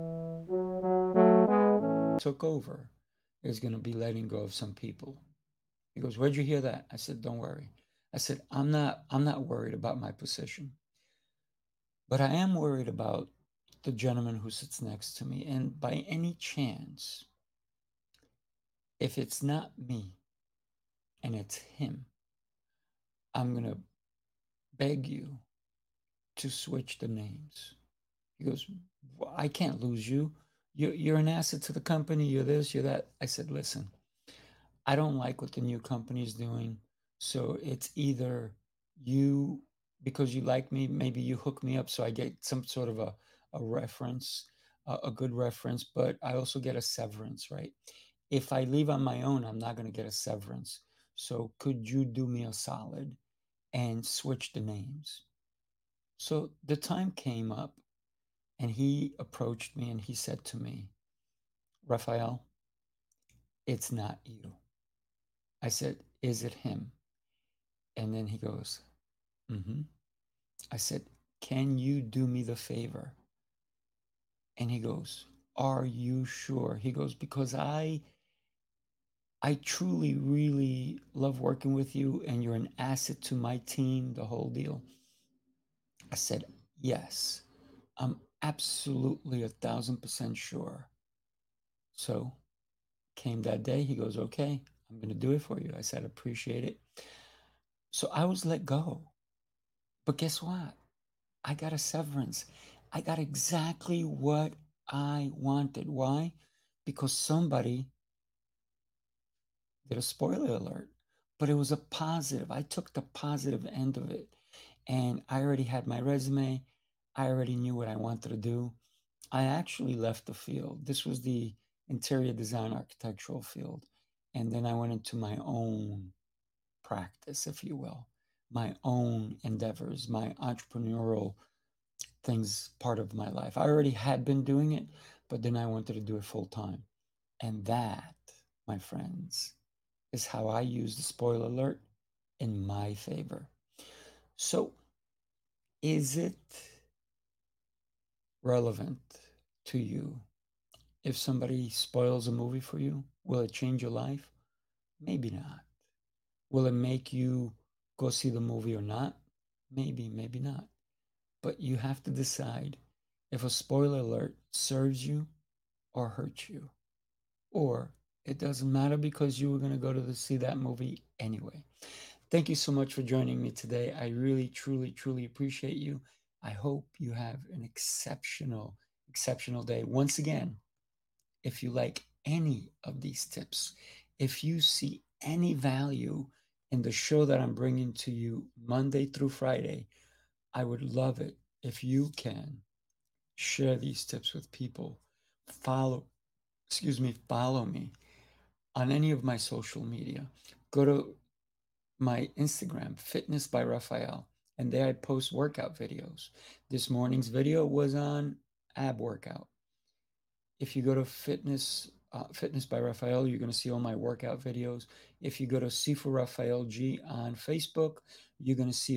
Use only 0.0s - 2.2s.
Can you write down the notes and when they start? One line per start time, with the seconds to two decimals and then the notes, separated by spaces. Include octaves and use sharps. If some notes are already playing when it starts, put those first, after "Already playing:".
Already playing: E3
0.48 F#3
0.81 F#3
1.13 F#3 A3
1.46 G#3 B3
1.78 A2 E3 A3 C#4